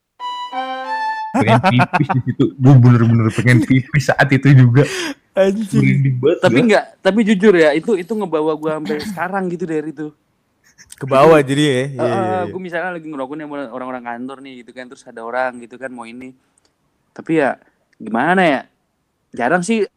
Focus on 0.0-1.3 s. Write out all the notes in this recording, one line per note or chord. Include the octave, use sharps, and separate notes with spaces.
B5
C4 G5
A5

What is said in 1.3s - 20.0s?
pengen pipis di situ. Gue bener-bener pengen pipis saat itu juga. Anjing. tapi enggak tapi jujur ya itu itu ngebawa gue sampai sekarang gitu dari itu. Ke bawah jadi ya. Iya, iya, iya. gue misalnya lagi ngerokok nih sama orang-orang kantor nih gitu kan terus ada orang gitu kan mau ini. Tapi ya gimana ya jarang sih